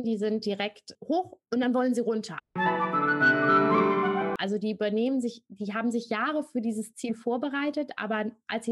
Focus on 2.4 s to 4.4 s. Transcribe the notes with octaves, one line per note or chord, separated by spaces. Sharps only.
F#3 A5
E3 B5
D6
D3 E6
F#6
C3 F#6
D3
D6
G3 E6
A3
F#3 C6
G3 D6
C6
F#5
G5
E3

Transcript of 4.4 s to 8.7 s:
Also die übernehmen sich, die haben sich Jahre für dieses Ziel vorbereitet, aber als sie